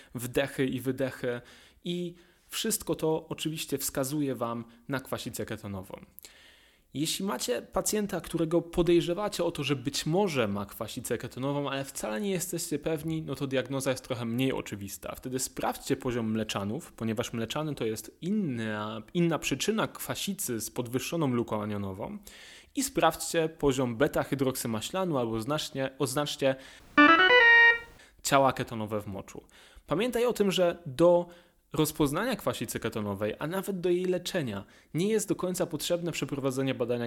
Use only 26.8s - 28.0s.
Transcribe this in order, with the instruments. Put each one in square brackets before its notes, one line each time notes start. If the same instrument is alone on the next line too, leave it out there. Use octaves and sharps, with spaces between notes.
[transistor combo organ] D4
E4
F#4
B4
A#4